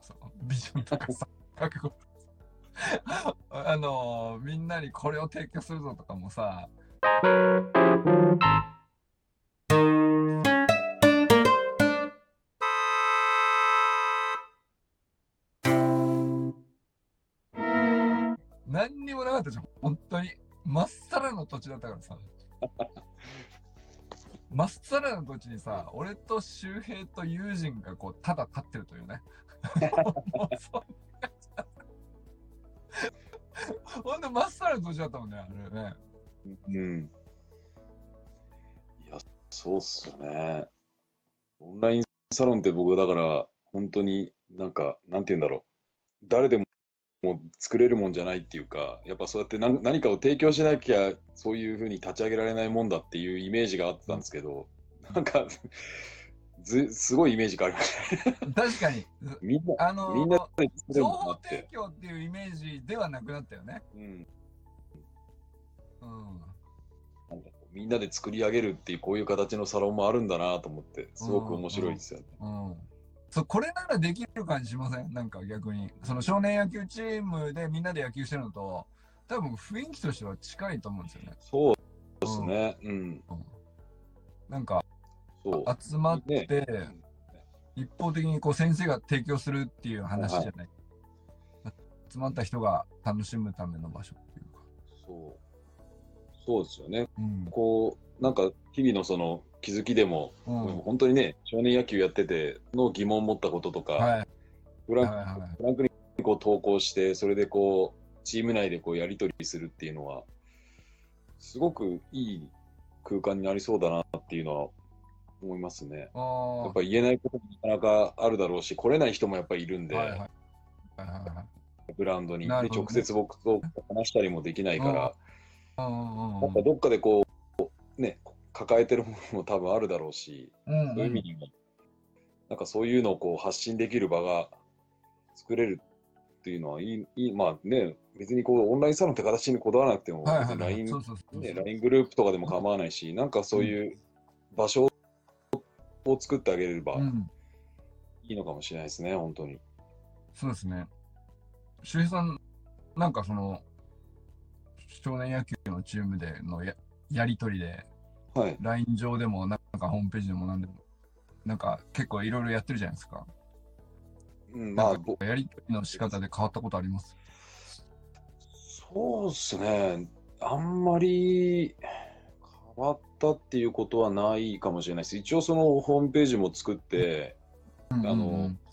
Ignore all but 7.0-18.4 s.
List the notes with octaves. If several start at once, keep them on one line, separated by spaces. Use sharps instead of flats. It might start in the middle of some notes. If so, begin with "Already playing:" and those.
C5 D#5 G#5 A#5
F#3 A#4 B4 C#5
F3 C#4 E4 G4 G#4 C5
D#3 F3 F#3
G#1 A5 A#5 C6 E6
D#3
C#4
E5
D4
A#3
C5
D4
A4 C5 B5 D#6
C3 E4
A#3 B3 E4 A#4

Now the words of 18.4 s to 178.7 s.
何にもなかったじゃん。本当に。まっさらの土地だったからさ。まっさらの土地にさ、俺と周平と友人がこう、ただ立ってるというね。ほんとまっさらの土地だったもんね、あれね。うん。いや、そうっすよね。オンラインサロンって僕だから、本当になんか、なんて言うんだろう。誰でももう作れるもんじゃないっていうか、やっぱそうやって何何かを提供しなきゃ、そういうふうに立ち上げられないもんだっていうイメージがあったんですけど、なんか、ず、すごいイメージ変わりましたね。確かに。みんな、あのーみんなで作れる情もんだ報提。供っていうイメージではなくなったよね。うん。うん。なんかみんなで作り上げるっていうこういう形のサロンもあるんだなと思って、すごく面白いですよね。うん。そう、これならできる感じしません？なんか逆に。その少年野球チームでみんなで野球してるのと、多分雰囲気としては近いと思うんですよね。そうですね。うん。なんかそう。集まって、ね一方的にこう先生が提供するっていう話じゃない。集まった人が楽しむための場所っていうか。そう。そうですよね。うん。こう、なんか日々のその気づきでも、うんもう本当にね、少年野球やってての疑問を持ったこととか、はい。フランはいはいフランクにこう投稿して、それでこう、チーム内でこうやり取りするっていうのは、すごくいい空間になりそうだなっていうのは思いますね。やあっぱ言えないこともなかなかあるだろうし、来れない人もやっぱりいるんあ。で、はいはい。はいはいはい。グラウンドに。で、なるほどね直接僕と話したりもできないから、やっぱどっかでこう、ね、抱えてるものも多分あるだろうし、うん。そういう意味にも、なんかそういうのをこう発信できる場が作れるっていうのはいい、いいまあね、別にこうオンラインサロンって形にこだわらなくても。LINE グループとかでも構わないし、なんかそういう 場所を作ってあげればうん。いいのかもしれないですね、本当に。そうですね。周平さん、なんかその、少年野球のチームでのややりとりで、はい。LINE 上でも、なんかホームページでもなんでも、なんか結構いろいろやってるじゃないですか。うん、まあ、やりとりの仕方で変わったことあります？そうですね。あんまり変わったっていうことはないかもしれないです。一応そのホームページも作って、あの